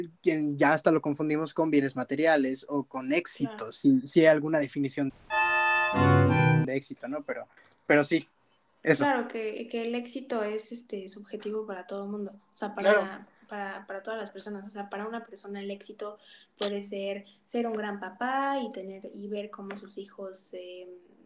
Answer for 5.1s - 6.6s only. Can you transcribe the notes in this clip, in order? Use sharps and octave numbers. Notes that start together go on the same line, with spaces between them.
F4 D#5 A5
G2 C#3 B3 F4 F#4
B2 D#3 B4 G5 A5